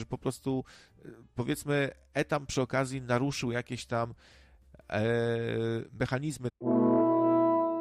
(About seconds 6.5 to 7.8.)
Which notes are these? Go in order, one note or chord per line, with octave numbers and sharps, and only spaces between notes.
B2 A3 E4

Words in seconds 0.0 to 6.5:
że po prostu e, powiedzmy etam przy okazji naruszył jakieś tam e, mechanizmy